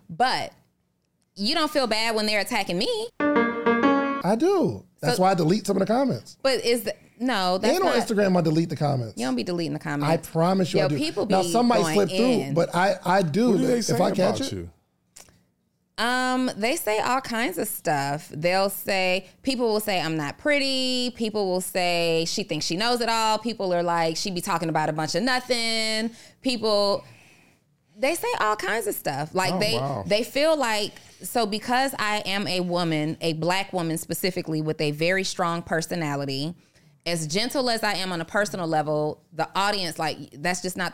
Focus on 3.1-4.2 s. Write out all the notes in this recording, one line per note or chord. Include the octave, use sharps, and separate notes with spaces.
D4
A#3
A#3
C#4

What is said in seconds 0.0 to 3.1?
But you don't feel bad when they're attacking me.